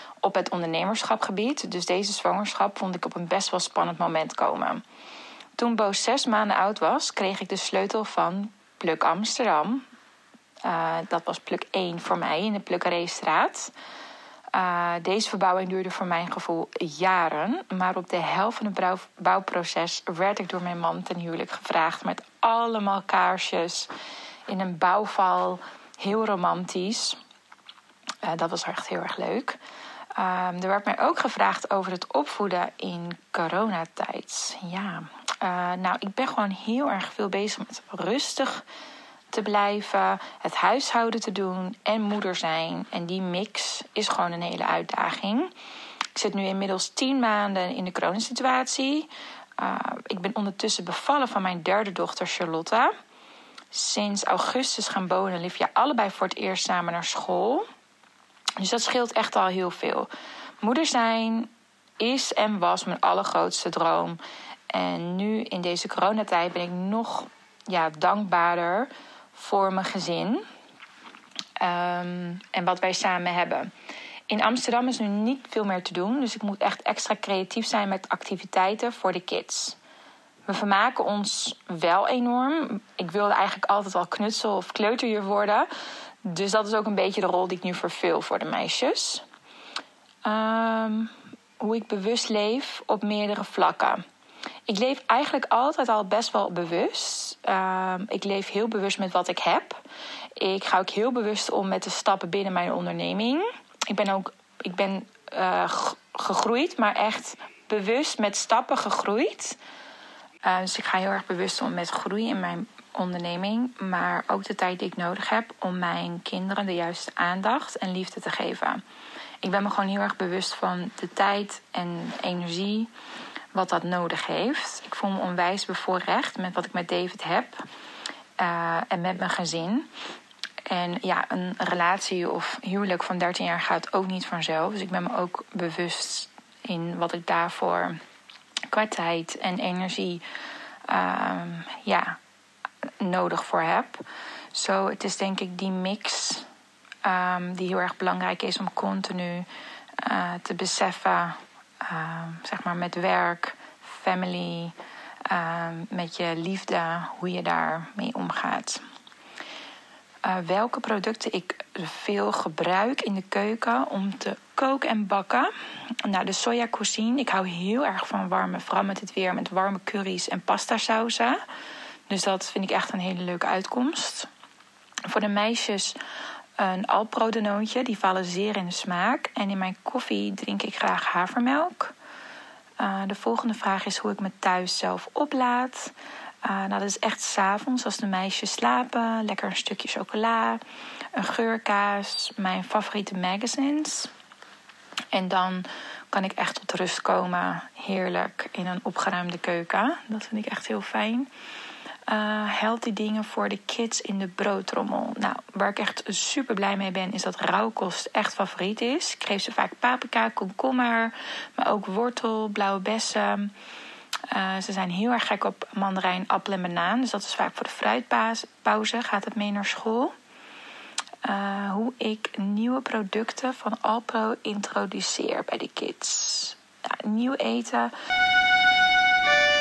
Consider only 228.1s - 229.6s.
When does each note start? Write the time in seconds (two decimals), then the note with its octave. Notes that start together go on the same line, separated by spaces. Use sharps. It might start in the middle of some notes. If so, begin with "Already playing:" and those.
Already playing: F#5
229.25 D5